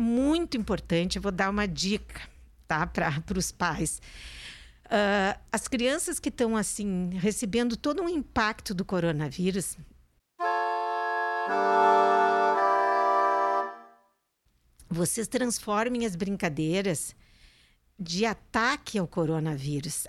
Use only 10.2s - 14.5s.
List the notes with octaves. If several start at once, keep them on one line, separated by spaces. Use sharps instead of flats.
F4 A4 C#5
G3 A#3 D4 A4
A#3 E4 G4 D5